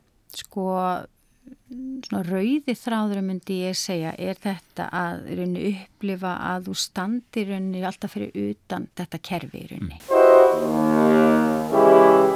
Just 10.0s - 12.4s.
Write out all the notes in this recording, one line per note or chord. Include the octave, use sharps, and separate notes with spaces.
E4 F#4 G4 B4 C5 D#5
D#2
C#3 E3 G#3 E4 G4 C#5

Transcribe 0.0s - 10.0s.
sko svona rauði þráður myndi ég segja er þetta að raunni upplifa að þú standir raunni alltaf fyrir utan þetta kerfi raunni.